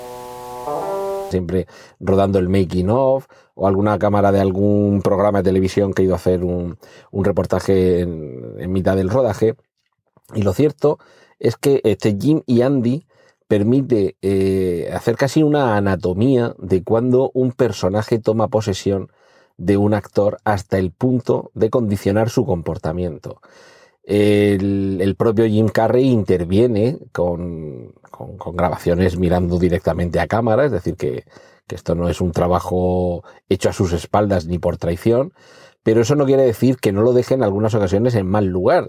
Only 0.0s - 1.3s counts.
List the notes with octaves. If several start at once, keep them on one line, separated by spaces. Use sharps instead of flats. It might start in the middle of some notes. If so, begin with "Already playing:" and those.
Already playing: B2
D3
E3
G3